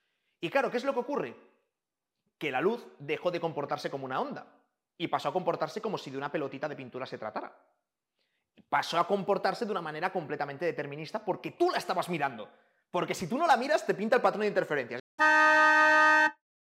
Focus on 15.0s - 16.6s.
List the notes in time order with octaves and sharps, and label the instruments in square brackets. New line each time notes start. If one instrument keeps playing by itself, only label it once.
[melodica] D#4 D#5 A5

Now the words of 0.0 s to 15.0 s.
Y claro, ¿qué es lo que ocurre? Que la luz dejó de comportarse como una onda y pasó a comportarse como si de una pelotita de pintura se tratara. Pasó a comportarse de una manera completamente determinista porque tú la estabas mirando. Porque si tú no la miras, te pinta el patrón de interferencias.